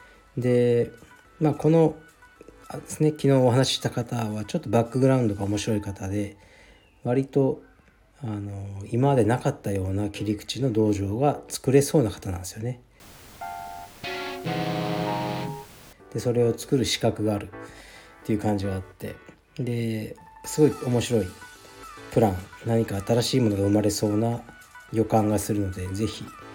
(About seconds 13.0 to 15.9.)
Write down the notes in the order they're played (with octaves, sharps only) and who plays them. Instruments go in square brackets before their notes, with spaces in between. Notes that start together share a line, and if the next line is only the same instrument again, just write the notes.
[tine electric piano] F5 G5 A5
[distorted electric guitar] C#4 D4 [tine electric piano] F#4 F5
[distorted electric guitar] C2 F3 [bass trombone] G#2 [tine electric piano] E3 F#5
[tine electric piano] G#4 G#5 A#5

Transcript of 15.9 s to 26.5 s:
でそれを作る資格があるっていう感じがあってですごい面白いプラン何か新しいものが生まれそうな予感がするので是非